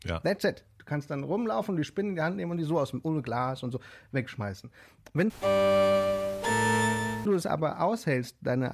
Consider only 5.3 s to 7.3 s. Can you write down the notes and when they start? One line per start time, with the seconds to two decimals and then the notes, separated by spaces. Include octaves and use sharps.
5.42 G2 G3 D5
6.44 A2 A3 A#4 A6